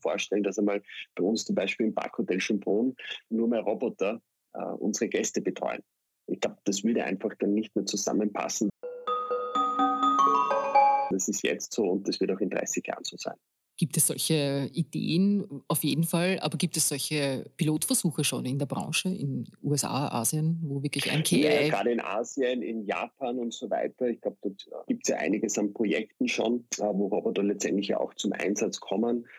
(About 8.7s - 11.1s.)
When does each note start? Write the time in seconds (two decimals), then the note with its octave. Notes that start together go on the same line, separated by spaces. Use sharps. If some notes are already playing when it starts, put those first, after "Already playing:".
8.83 B4
9.07 B4 D#6
9.31 B4
9.55 C#4 D#6
9.79 C#4 D#6
10.03 C#4 D#6
10.19 C#6
10.27 A4
10.34 B5
10.51 C#5 A5
10.64 A5
10.75 C#5 G#5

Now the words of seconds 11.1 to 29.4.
Das ist jetzt so und das wird auch in 30 Jahren so sein. Gibt es solche Ideen? Auf jeden Fall. Aber gibt es solche Pilotversuche schon in der Branche, in USA, Asien, wo wirklich ein KI... Ja, gerade in Asien, in Japan und so weiter. Ich glaube, dort gibt es ja einiges an Projekten schon, äh, wo Roboter letztendlich auch zum Einsatz kommen